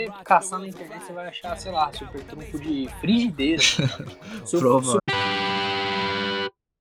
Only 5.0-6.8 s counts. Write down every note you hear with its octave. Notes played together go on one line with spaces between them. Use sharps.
G4 B4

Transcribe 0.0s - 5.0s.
caçar na internet, você vai achar, sei lá, super trunfo de frigideira. Su- Provável.